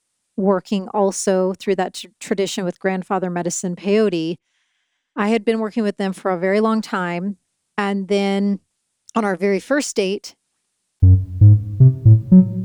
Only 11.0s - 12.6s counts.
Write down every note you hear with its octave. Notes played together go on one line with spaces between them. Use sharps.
F#2
G#2
C3
A2
F#3